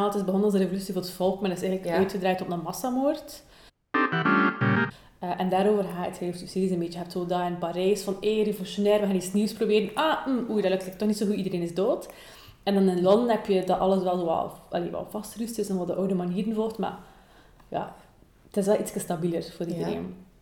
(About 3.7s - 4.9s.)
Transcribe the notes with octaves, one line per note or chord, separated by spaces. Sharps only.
C4 D4 D#4 G4 A4
E3 G4 F#5
G3 A3 C#4 D4 F4
A#2 C#3 G3
G#3 A#3 G4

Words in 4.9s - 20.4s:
Eh, en daarover gaat het Tale of Two Cities een beetje. Je hebt zo dat in Parijs van, hé, revolutionair, we gaan iets nieuws proberen. Ah, mm, oei, dat lukt like toch niet zo goed, iedereen is dood. En dan in Londen heb je dat alles wel wat, allee, wel vastrust is en wat de oude manieren volgt, maar ja, het is wel iets stabieler voor Ja. iedereen.